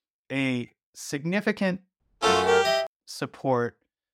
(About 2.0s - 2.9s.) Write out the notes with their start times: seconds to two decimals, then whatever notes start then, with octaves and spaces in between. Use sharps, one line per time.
2.23 F#2 A3 C#4 F4 A4
2.46 G4 A#4
2.65 D#5 E5